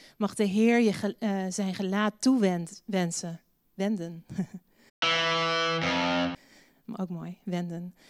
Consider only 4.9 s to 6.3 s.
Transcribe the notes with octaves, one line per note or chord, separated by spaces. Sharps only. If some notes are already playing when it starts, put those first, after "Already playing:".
E3
F2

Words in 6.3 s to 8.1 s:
Ook mooi, wenden.